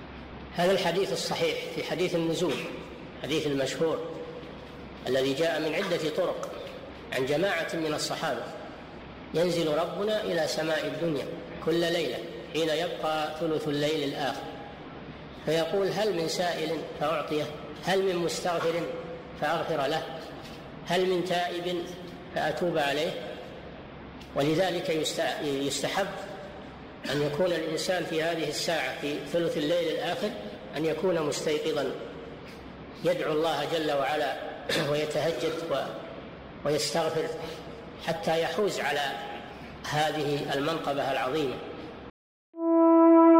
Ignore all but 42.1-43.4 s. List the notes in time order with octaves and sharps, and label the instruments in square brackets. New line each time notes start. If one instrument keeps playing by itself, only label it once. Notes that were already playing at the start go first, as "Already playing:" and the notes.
[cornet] E4